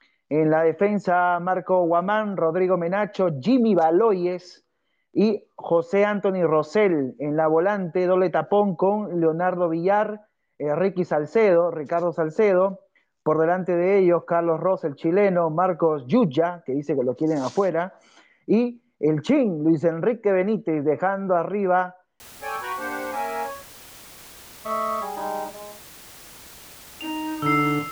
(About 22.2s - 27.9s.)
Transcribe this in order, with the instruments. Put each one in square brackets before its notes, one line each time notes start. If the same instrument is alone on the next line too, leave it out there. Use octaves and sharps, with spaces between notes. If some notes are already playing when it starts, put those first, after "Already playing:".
[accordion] A4 C#5 D5 G5 G#5
F#4 B4 G5 A#5 B5 C#6
A#3 D4 G4 C5 F#5
A#3 C#4 A#4 E5 G#5
C#5
[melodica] A3 D#5 E5 C#6
G3 G#4
G3 G#3 D#4
G#3
[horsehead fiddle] D#4 [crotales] F7
[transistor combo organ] D3 [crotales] E6 C7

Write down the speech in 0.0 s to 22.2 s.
en la defensa Marco Guamán, Rodrigo Menacho, Jimmy Baloyes y José Anthony Rosell en la volante, doble tapón con Leonardo Villar, eh, Ricky Salcedo, Ricardo Salcedo, por delante de ellos Carlos Ross, el chileno, Marcos Yuya, que dice que lo quieren afuera, y el chin, Luis Enrique Benítez, dejando arriba